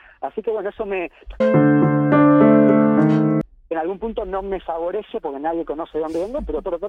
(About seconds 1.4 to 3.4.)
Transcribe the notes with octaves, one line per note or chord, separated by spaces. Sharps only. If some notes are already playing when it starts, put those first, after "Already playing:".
Already playing: A3 C5
D3
D3
D4
A3
A3
D#3